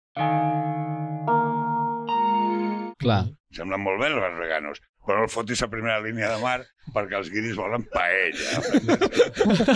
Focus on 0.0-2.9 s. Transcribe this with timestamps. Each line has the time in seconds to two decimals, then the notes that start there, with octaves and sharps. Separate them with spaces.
0.17 D3 D#3 F5 G#5
1.27 A#3
2.09 G#3 F4 A#5 C#7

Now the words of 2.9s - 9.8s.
Clar. Em semblen molt bé els bars veganos, però no el fotis a primera línia de mar perquè els guiris volen paella.